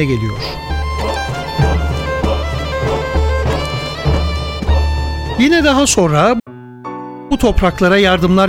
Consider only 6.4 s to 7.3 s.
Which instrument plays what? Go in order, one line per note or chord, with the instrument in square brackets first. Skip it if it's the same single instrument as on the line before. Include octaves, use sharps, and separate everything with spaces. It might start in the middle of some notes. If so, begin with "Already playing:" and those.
[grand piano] B2
F#3 B3 D4 A5 C#6